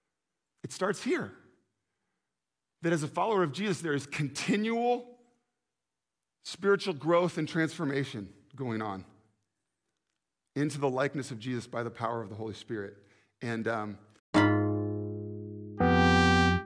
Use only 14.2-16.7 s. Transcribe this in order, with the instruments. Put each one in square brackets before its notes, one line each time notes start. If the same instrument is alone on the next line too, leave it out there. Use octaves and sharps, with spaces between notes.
[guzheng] G#2 F4 B5
[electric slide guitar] F2 [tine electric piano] B3 [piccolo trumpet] G4